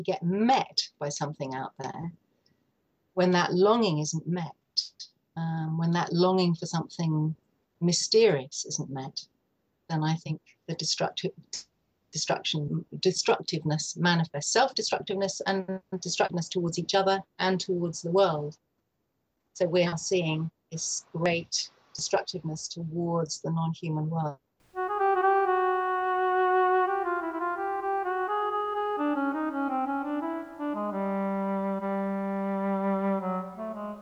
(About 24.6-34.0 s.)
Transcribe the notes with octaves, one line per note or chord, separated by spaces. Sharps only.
F#4
G#4
G4
F#4
G4
F#4
G4
F4
E4
E4
F4
G4
G4
F#4
G#4
G#4
G#4
D4
C#4
D#4
C#4
C4
C#4
D4
E4
D4
G#3
G3
G3
F#3
A3
G#3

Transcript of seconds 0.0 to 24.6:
get met by something out there, when that longing isn't met um, when that longing for something mysterious isn't met, then I think the destructive destruction destructiveness manifests self-destructiveness and destructiveness towards each other and towards the world. So we are seeing this great destructiveness towards the non-human world.